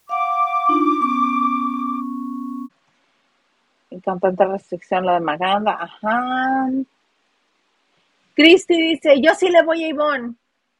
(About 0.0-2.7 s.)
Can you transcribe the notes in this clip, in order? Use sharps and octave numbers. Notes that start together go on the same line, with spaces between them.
F5 F#5 D6
D4 D#4 F4
B3 C#4 C#6